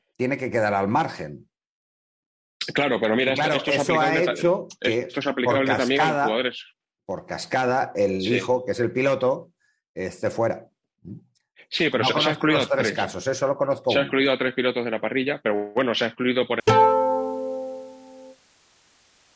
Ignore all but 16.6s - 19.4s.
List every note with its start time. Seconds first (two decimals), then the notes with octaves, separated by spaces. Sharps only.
16.67 C4 A4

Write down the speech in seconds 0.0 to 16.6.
tiene que quedar al margen. Claro, pero mira, claro, esto, esto es ha hecho que esto es aplicable por también a cascada, jugadores. Por cascada, el sí. hijo, que es el piloto, esté fuera. Sí, pero no se, se, ha excluido los tres, tres casos, eso lo conozco. Se ha excluido a tres pilotos de la parrilla, pero bueno, se ha excluido, por